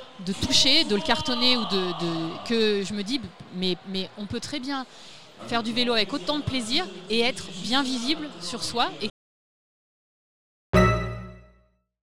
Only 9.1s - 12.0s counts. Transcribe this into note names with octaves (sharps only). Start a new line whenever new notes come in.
A#1 F#3 D#5 E6 B6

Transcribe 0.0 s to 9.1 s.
de toucher, de le cartonner ou de, que je me dis mais on peut très bien faire du vélo avec autant de plaisir et être bien visible sur soi.